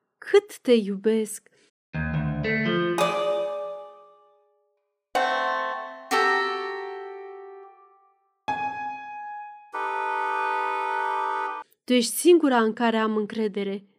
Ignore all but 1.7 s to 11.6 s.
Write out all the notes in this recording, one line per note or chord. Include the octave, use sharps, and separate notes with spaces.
D#2
D2
A3
F3
G#4 D5
A3 C4 F#5
F#4 G4 A4 A#5
G#5
D#4 G4 A4 B4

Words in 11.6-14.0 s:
Tu ești singura în care am încredere.